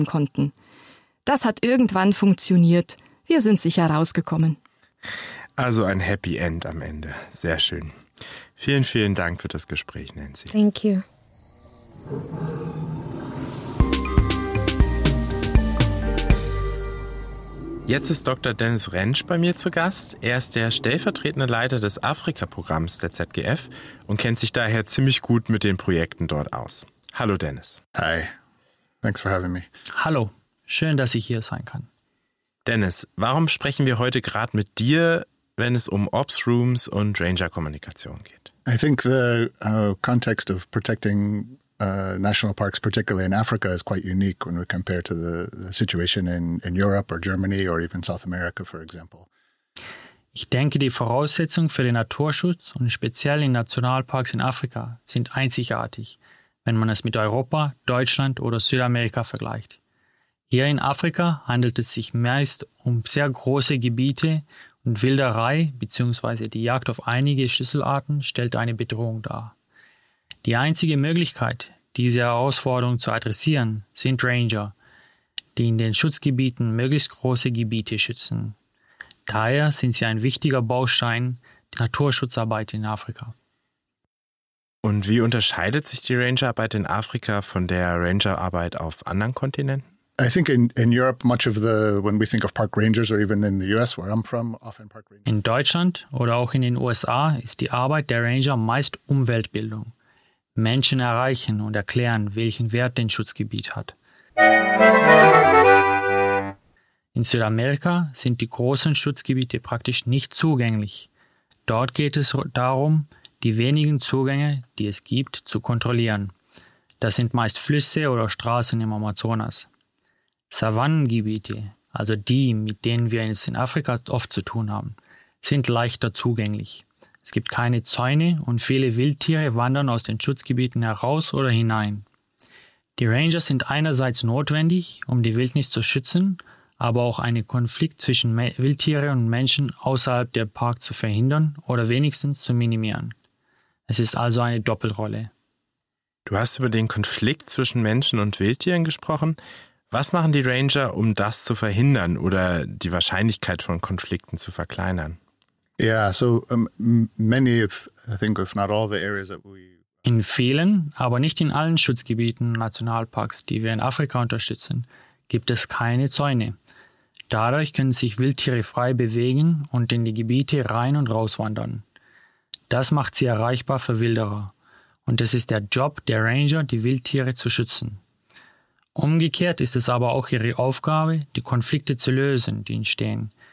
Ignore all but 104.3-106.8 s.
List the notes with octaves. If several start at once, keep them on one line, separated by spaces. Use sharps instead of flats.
A2 D#5 F#5
G3
A3 C5 E5
C5 E5
D#3
B4 D#5
E3 G4 B4
F#4 A4
F#2 E4 G4
F#4 A4
G2 G4 B4
G2
G2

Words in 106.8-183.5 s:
In Südamerika sind die großen Schutzgebiete praktisch nicht zugänglich. Dort geht es darum, die wenigen Zugänge, die es gibt, zu kontrollieren. Das sind meist Flüsse oder Straßen im Amazonas. Savannengebiete, also die, mit denen wir es in Afrika oft zu tun haben, sind leichter zugänglich. Es gibt keine Zäune und viele Wildtiere wandern aus den Schutzgebieten heraus oder hinein. Die Rangers sind einerseits notwendig, um die Wildnis zu schützen, aber auch einen Konflikt zwischen Wildtiere und Menschen außerhalb der Park zu verhindern oder wenigstens zu minimieren. Es ist also eine Doppelrolle. Du hast über den Konflikt zwischen Menschen und Wildtieren gesprochen. Was machen die Ranger, um das zu verhindern oder die Wahrscheinlichkeit von Konflikten zu verkleinern? Yeah, so um, many, of, I think, if not all the areas that we In vielen, aber nicht in allen Schutzgebieten Nationalparks, die wir in Afrika unterstützen, gibt es keine Zäune. Dadurch können sich Wildtiere frei bewegen und in die Gebiete rein und rauswandern. Das macht sie erreichbar für Wilderer. Und es ist der Job der Ranger, die Wildtiere zu schützen. Umgekehrt ist es aber auch ihre Aufgabe, die Konflikte zu lösen, die entstehen,